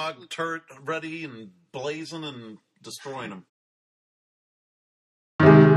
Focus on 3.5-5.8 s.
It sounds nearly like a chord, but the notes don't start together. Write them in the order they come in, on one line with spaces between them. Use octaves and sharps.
D#3 C3 G#3